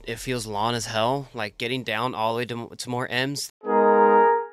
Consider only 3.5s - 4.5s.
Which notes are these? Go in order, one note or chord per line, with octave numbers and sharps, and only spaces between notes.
G#3 B3 D#4 G#4 A#4